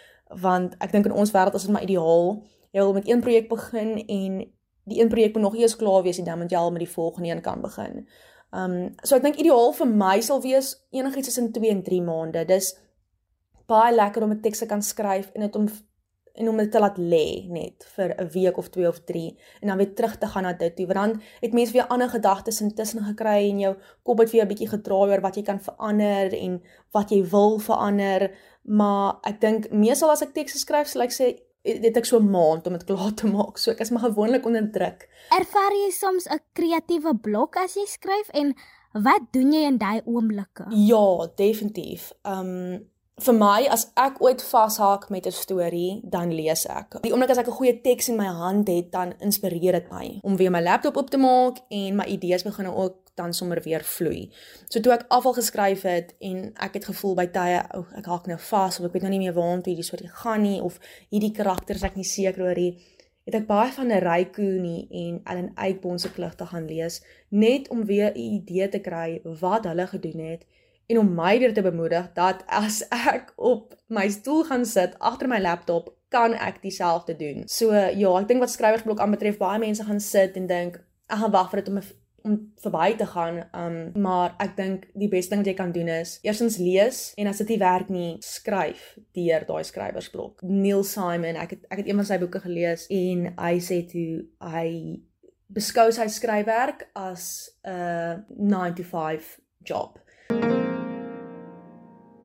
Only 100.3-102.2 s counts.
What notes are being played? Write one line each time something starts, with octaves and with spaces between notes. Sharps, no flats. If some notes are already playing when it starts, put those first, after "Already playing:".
Already playing: G#3 A#3 C4
A#3
C4